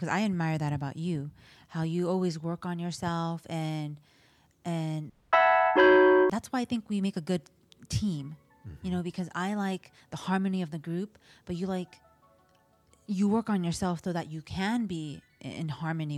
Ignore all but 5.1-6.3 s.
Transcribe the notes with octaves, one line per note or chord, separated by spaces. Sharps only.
E5 F#5 A5 B5 E6 G#6
D#4 F#4 C#5 B5 G6